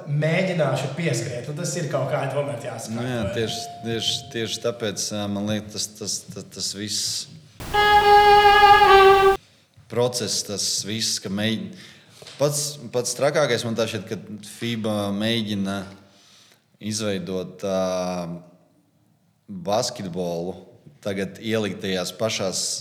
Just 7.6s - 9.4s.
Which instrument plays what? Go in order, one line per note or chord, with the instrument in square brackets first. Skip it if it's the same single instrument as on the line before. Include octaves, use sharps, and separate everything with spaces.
[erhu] G#4
G#4
G4